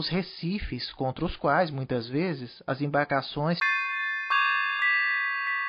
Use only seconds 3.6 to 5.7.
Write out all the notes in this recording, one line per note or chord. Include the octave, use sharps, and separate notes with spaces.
C#6 G6 A6 C7 D#7
C#6 D6 G6 G#6 F7
D6 B6
B6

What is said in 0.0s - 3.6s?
os recifes contra os quais, muitas vezes, as embarcações